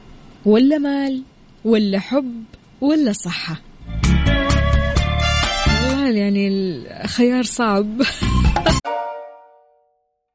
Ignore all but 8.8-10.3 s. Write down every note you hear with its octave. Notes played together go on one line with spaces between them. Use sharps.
A#4 D5 F5 F#5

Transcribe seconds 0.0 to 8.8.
ولا مال ولا حب ولا صحة والله يعني الخيار صعب